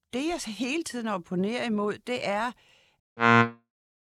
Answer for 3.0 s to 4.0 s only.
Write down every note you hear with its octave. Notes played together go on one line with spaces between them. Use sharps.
A#2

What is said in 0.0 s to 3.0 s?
det, jeg hele tiden opponerer imod, det er